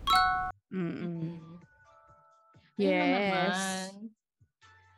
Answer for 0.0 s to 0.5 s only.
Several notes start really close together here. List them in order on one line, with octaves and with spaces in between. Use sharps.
C#6 E6 F#5 F#6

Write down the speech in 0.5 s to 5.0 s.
Mm-mm. Mm. Na Yes. naman.